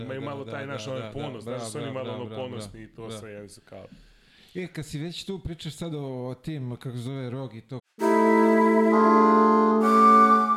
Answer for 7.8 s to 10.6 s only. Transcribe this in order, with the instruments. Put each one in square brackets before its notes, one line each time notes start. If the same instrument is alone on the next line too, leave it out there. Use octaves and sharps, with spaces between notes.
[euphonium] A3 [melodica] D#4 [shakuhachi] E4 [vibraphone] G4
[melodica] D4 F4 G#4
[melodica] C#4 F#5 [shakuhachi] D6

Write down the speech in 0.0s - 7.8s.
da, Imaju da, malo da, taj da, naš da, onaj da, ponos, bravo, znaš da su oni bravo, malo ono ponosni i to da. sve, ja mislim kao... E, kad si već tu pričaš sad o, o tim, kako zove rog i to